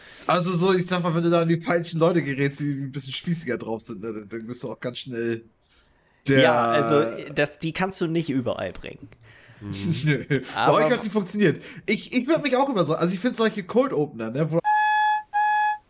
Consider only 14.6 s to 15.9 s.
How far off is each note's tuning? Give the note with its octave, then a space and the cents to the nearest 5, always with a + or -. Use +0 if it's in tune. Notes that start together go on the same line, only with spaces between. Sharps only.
G#5 +40
G#5 +30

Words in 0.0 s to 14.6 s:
Also so, ich sag mal, wenn du da an die falschen Leute gerätst, die ein bisschen spießiger drauf sind, ne, dann bist du auch ganz schnell der. Ja, also das, die kannst du nicht überall bringen. Nö. Bei euch hat sie funktioniert. Ich, ich würde mich auch über so, also ich finde solche Cold Opener, ne, wo